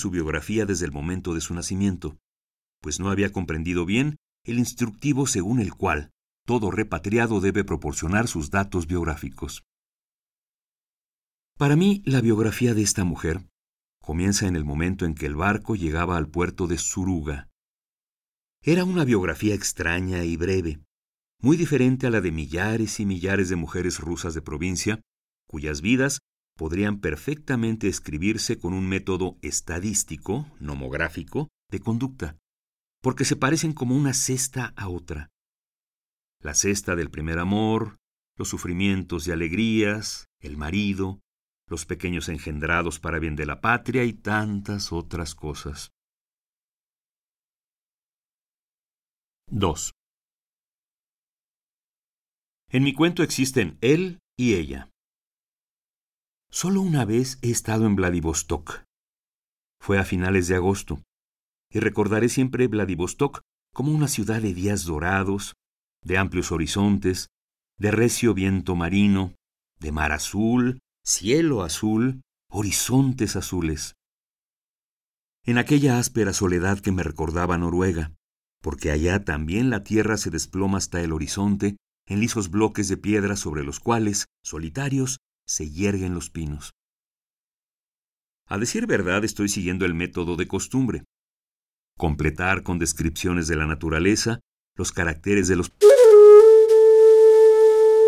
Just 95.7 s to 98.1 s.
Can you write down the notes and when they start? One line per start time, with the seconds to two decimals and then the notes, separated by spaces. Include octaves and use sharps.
95.82 G#4
95.90 C#5
95.97 B4
96.04 A4
96.11 G#4
96.40 A4
96.69 A4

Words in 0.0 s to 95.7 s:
su biografía desde el momento de su nacimiento, pues no había comprendido bien el instructivo según el cual todo repatriado debe proporcionar sus datos biográficos. Para mí, la biografía de esta mujer comienza en el momento en que el barco llegaba al puerto de Suruga. Era una biografía extraña y breve, muy diferente a la de millares y millares de mujeres rusas de provincia, cuyas vidas podrían perfectamente escribirse con un método estadístico, nomográfico, de conducta, porque se parecen como una cesta a otra. La cesta del primer amor, los sufrimientos y alegrías, el marido, los pequeños engendrados para bien de la patria y tantas otras cosas. 2. En mi cuento existen él y ella. Solo una vez he estado en Vladivostok. Fue a finales de agosto, y recordaré siempre Vladivostok como una ciudad de días dorados, de amplios horizontes, de recio viento marino, de mar azul, cielo azul, horizontes azules. En aquella áspera soledad que me recordaba Noruega, porque allá también la tierra se desploma hasta el horizonte en lisos bloques de piedra sobre los cuales, solitarios, se yerguen los pinos. A decir verdad, estoy siguiendo el método de costumbre. Completar con descripciones de la naturaleza los caracteres de los